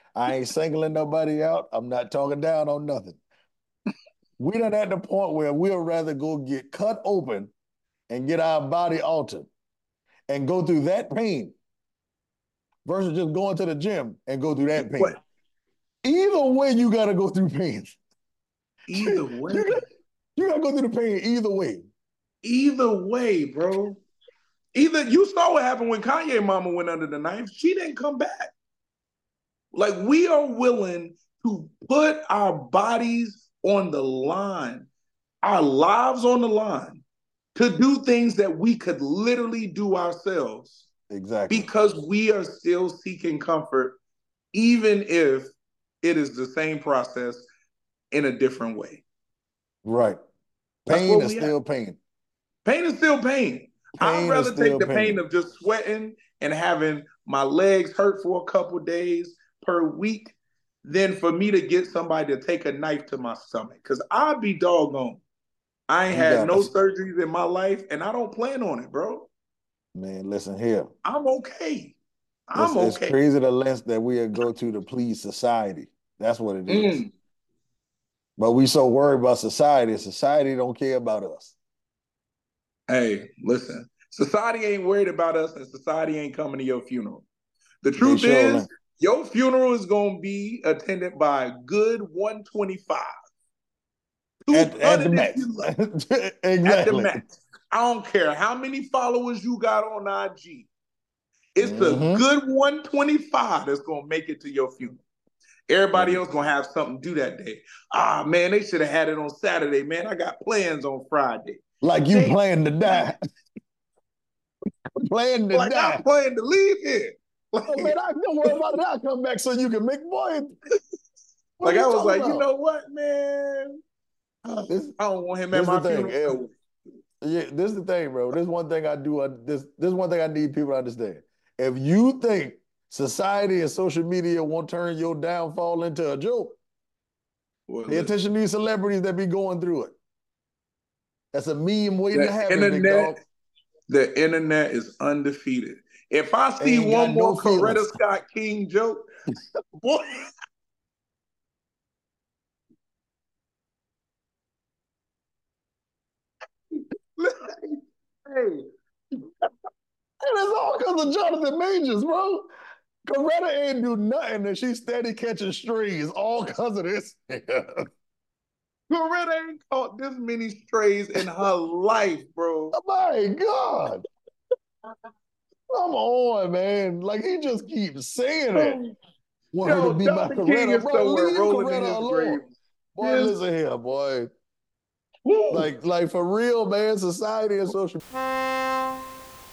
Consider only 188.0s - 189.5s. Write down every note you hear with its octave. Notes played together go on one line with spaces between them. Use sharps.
C4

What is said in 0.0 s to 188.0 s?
I ain't singling nobody out. I'm not talking down on nothing. we done at the point where we'll rather go get cut open and get our body altered and go through that pain versus just going to the gym and go through that pain. What? Either way, you got to go through pain. Either way. you got to go through the pain either way. Either way, bro. Either you saw what happened when Kanye mama went under the knife. She didn't come back. Like we are willing to put our bodies on the line, our lives on the line, to do things that we could literally do ourselves. Exactly. Because we are still seeking comfort, even if it is the same process in a different way. Right. Pain is still have. pain. Pain is still pain. pain I'd rather take the pain. pain of just sweating and having my legs hurt for a couple days per week than for me to get somebody to take a knife to my stomach. Cause I'd be doggone. I ain't had no surgeries in my life and I don't plan on it, bro. Man, listen here. I'm okay. I'm it's, okay. It's crazy the lengths that we go to to please society. That's what it is. Mm. But we so worried about society. Society don't care about us. Hey, listen. Society ain't worried about us, and society ain't coming to your funeral. The truth sure is, ain't. your funeral is gonna be attended by a good 125. At, at the max. exactly. At the max. I don't care how many followers you got on IG. It's mm-hmm. a good 125 that's gonna make it to your funeral. Everybody else gonna have something to do that day. Ah man, they should have had it on Saturday. Man, I got plans on Friday. Like you plan to die. plan to like die. I plan to leave here. Like, oh, man, I don't worry about it. I'll come back so you can make money. like I was like, about? you know what, man? This, I don't want him at my funeral. Yeah, this is the thing, bro. This one thing I do. Uh, this this one thing I need people to understand. If you think society and social media won't turn your downfall into a joke. Well, Pay attention to these celebrities that be going through it. That's a meme waiting The to happen, internet- the internet is undefeated. If I see one more feelings. Coretta Scott King joke, boy, hey, And it's all because of Jonathan Majors, bro. Coretta ain't do nothing and she's steady catching strays all because of this. Coretta ain't caught this many strays in her life, bro. Oh My God. Come on, man. Like he just keeps saying it. Want her to be my Dr. King Coretta. is Bro, leave Coretta alone. Boy, Yes. listen here, boy. Like, like for real, man. Society and social